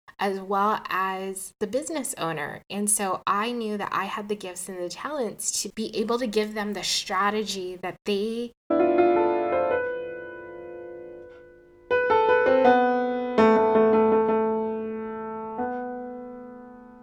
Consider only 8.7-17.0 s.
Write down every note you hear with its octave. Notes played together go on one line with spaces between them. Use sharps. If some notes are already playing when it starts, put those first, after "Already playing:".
Already playing: B3 D4 E4
F4
F4
A4
C5
B4
B4
A4
B4
C4
B3
A3
A3
A3
A3
A3
A3
B3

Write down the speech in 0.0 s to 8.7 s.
as well as the business owner. And so I knew that I had the gifts and the talents to be able to give them the strategy that they